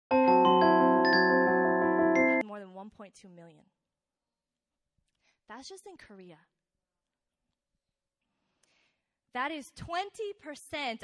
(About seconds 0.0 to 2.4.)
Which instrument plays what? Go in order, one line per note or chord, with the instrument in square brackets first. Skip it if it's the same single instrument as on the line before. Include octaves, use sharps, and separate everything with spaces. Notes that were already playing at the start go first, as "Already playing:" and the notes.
[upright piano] C4 [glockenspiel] A5
[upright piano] F#3 [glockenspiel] A5
[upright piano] F#3 [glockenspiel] C6
[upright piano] E4 [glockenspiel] G#6
[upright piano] C4
F#3
[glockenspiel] A6
[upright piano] F#3 [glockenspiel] G#6
[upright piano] C4
F#3
E4
E4
E4
[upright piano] C4 [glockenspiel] C7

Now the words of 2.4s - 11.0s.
more than 1.2 million. That's just in Korea. That is 20%